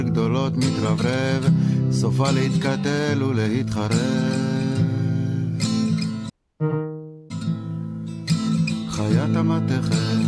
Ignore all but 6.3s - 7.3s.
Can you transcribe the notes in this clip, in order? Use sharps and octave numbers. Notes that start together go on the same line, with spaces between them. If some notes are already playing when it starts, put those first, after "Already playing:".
D#3